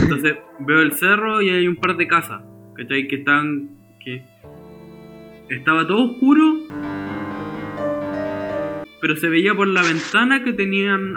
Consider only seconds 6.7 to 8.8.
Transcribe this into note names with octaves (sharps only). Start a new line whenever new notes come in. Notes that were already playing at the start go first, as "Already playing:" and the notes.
Already playing: G2 D3
G2
G#2
D#3
G#2
D3 D5
G2
D#5
G2
D#5
D#3 D5